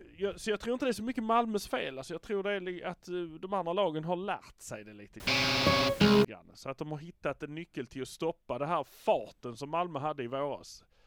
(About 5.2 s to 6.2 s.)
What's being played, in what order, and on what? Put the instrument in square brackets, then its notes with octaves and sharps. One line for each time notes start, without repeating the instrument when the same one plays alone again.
[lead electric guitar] C3 C#4
[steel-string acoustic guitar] C#5
[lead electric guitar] C2 [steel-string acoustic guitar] G#3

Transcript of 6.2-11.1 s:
grann. Så att de har hittat en nyckel till att stoppa det här farten som Malmö hade i våras.